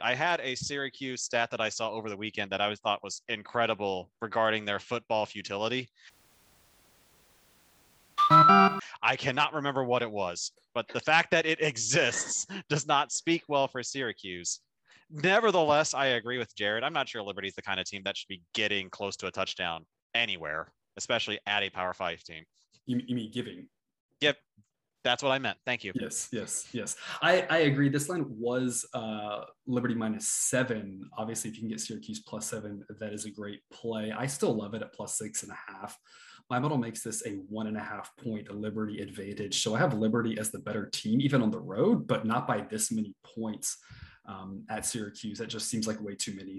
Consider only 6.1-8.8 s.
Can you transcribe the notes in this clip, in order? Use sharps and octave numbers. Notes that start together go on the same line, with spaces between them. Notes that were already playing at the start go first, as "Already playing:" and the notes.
D6
D#3 B5 E6
G3 F5 D6